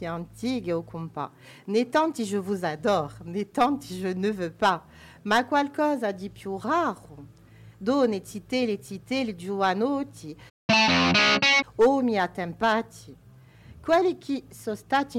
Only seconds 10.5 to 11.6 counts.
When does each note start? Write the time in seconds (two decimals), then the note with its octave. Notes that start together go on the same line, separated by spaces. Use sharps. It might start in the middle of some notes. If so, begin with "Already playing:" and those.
10.69 A3 A5
10.88 F2
11.15 G#3 C#4
11.43 C#4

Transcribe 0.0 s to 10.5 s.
antichi o compas, né tanti je vous adore, né tanti je ne veux pas, ma qualcosa di più raro. Donne titele titele giovanotti,